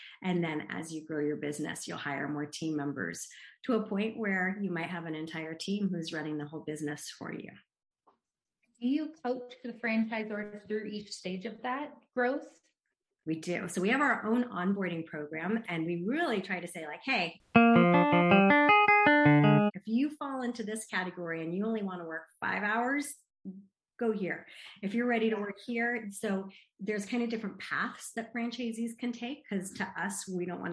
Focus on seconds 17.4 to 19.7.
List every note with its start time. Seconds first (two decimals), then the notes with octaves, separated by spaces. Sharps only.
17.56 A#3
17.76 F3
17.94 D4
18.13 F3
18.31 G3
18.50 D4
18.69 G#4
18.88 G#4
19.06 D4
19.25 D3
19.44 G#3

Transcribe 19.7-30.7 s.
if you fall into this category and you only want to work five hours, go here. If you're ready to work here, so there's kind of different paths that franchisees can take because to us, we don't want